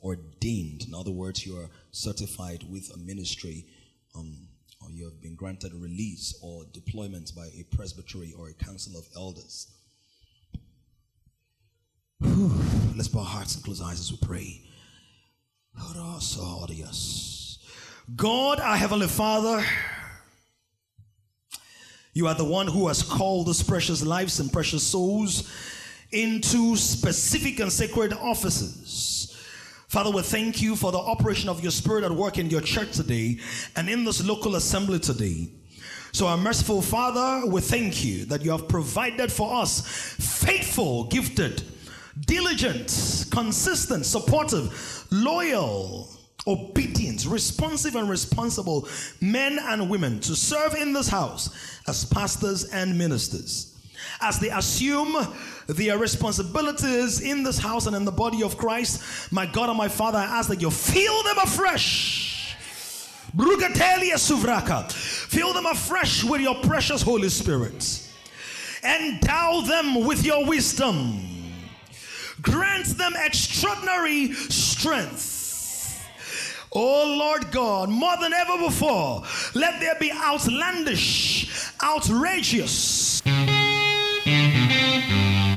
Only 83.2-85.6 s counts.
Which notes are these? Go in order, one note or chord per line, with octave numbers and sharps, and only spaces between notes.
C#3
G#4
D3
B2
C4
G2